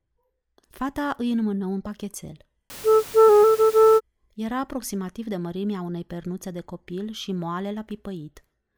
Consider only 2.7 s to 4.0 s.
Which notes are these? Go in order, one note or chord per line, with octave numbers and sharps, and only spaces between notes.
A4
A4
G#4
A4
A4
A4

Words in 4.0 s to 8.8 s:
Era aproximativ de mărimea unei pernuțe de copil și moale la pipăit.